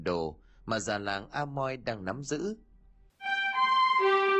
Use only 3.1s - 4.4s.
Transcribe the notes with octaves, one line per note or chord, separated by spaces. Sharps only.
G5
C6
G4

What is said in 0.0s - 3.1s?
đồ mà già làng Amoy đang nắm giữ.